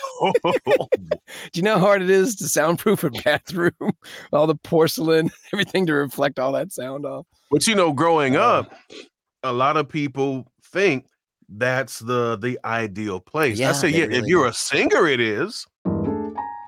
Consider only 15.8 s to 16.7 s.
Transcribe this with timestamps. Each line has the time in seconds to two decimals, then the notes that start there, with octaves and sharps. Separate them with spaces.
15.85 E2 G2 E3 G#3 A#4 D#5
16.05 A3 D4 G#4 A4
16.35 G#5 A#5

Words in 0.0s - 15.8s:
Do you know how hard it is to soundproof a bathroom? all the porcelain, everything to reflect all that sound off. but you know, growing Uh, up, a lot of people think that's the the ideal place. I Yeah, say, they yeah, if you're do. a singer, it is.